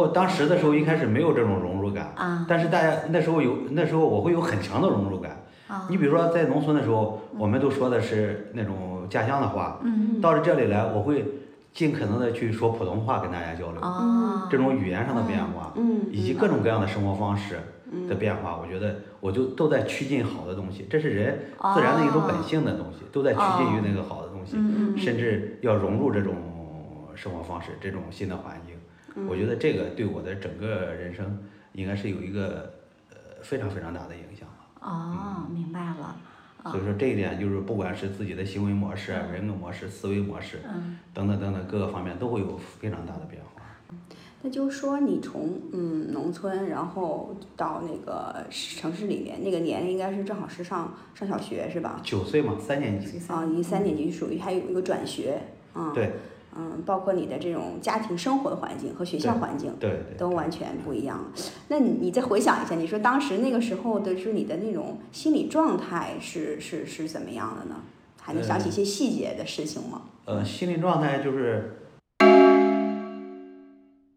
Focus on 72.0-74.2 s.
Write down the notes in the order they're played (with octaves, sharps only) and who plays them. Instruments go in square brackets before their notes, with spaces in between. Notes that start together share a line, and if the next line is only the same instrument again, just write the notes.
[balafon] G#3 C#4 F#4 E5 F5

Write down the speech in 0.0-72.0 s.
我当时的时候一开始没有这种融入感，啊。但是大家那时候有那时候我会有很强的融入感。啊。你比如说在农村的时候，我们都说的是那种家乡的话，嗯到了这里来，我会尽可能的去说普通话跟大家交流，哦，这种语言上的变化，嗯。以及各种各样的生活方式的变化，我觉得我就都在趋近好的东西，这是人自然的一种本性的东西，都在趋近于那个好的东西，甚至要融入这种生活方式、这种新的环境。我觉得这个对我的整个人生应该是有一个呃非常非常大的影响吧。哦，明白了。啊所以说这一点就是不管是自己的行为模式、啊、人格模式、思维模式嗯等等等等各个方面都会有非常大的变化。那就是说你从嗯农村，然后到那个城市里面，那个年龄应该是正好是上上小学是吧？九岁嘛，三年级，啊，你三年级属于还有一个转学，嗯，对嗯，包括你的这种家庭生活的环境和学校环境对对，都完全不一样。那你你再回想一下，你说当时那个时候的是你的那种心理状态是是是怎么样的呢？还能想起一些细节的事情吗？呃，心理状态就是